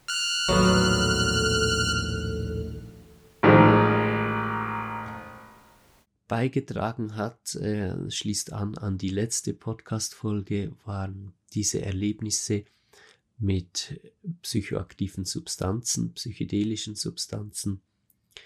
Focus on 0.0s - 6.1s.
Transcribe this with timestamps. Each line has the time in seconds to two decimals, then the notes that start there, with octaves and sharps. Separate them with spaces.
0.08 F6 F#6
0.48 A#1 D#2 A2 F#3 B3 A4
3.43 A1 D#3 F3 G#3